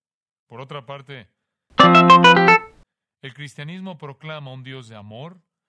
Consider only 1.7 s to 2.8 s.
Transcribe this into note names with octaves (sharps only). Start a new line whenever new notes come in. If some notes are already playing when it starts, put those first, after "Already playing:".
F3 C4 D5
E5
C5
B4
G4
A4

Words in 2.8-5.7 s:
el cristianismo proclama un Dios de amor